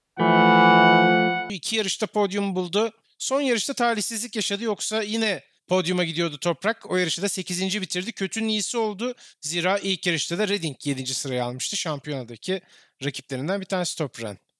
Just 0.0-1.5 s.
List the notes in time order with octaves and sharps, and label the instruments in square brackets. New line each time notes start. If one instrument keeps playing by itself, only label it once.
[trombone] E3 [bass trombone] F3 [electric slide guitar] A3 [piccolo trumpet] F#5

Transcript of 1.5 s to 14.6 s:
İki yarışta podyum buldu. Son yarışta talihsizlik yaşadı yoksa yine podyuma gidiyordu Toprak. O yarışı da 8. bitirdi. Kötünün iyisi oldu. Zira ilk yarışta da Redding 7. sırayı almıştı. Şampiyonadaki rakiplerinden bir tanesi Toprak'ın.